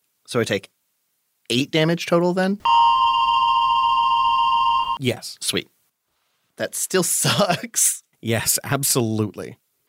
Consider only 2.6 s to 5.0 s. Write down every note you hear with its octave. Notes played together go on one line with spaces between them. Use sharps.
A#5 C6